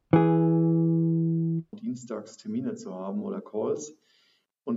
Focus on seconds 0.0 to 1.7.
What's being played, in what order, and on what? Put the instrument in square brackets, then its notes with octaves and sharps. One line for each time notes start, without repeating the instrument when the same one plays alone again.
[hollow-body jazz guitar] E3 G#4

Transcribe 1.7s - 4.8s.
dienstags Termine zu haben oder Calls und